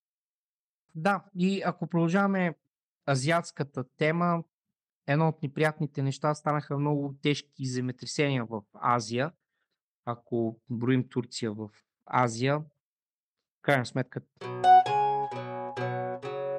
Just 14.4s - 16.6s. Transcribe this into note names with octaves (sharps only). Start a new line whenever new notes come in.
B2 F#3
F#5
C#3 G#3 G#5
B2 F#3
B2 F#3
C#3 F#3